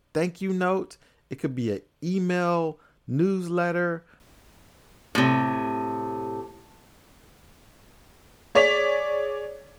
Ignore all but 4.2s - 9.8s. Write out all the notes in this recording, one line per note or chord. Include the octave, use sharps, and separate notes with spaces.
A2 C3
G#4 C#5 D5 B6 F7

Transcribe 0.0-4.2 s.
thank you note, it could be an email, newsletter,